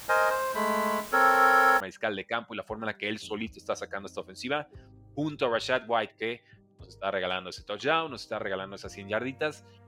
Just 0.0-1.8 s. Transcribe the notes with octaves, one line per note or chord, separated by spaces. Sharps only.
A#4 C5 D#5 G#5
C5
G#3 A3 B5
C4 A4 A#4 C#5